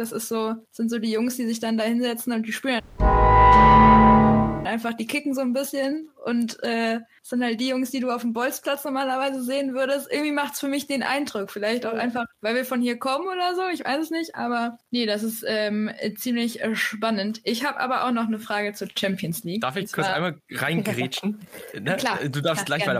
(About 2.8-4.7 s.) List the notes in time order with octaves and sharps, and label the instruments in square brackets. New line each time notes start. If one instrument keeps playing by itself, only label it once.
[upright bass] A1 [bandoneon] B2 D#3 G#3 [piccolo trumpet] B5
[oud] D2 A2 D3